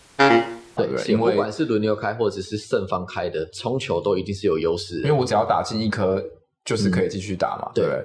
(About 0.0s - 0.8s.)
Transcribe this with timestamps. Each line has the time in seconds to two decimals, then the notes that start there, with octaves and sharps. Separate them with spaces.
0.20 C#3
0.30 A#2